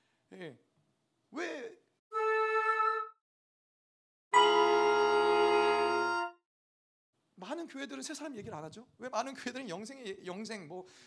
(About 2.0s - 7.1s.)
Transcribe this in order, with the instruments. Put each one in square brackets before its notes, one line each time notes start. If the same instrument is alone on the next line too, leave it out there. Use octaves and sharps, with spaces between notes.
[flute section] A4 E6
[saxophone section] E2 F3 G#4 [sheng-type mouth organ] F4 A#5 [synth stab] B5